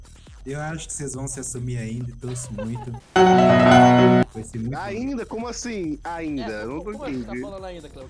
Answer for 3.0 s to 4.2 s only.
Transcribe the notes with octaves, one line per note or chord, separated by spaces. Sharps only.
F#3 F#5
F#5
B2
E5
B2 D#5
E5
B2
F#5
B2
F#3